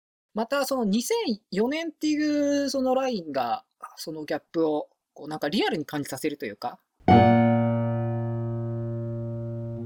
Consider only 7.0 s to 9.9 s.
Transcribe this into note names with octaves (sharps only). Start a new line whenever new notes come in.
A#2 F#5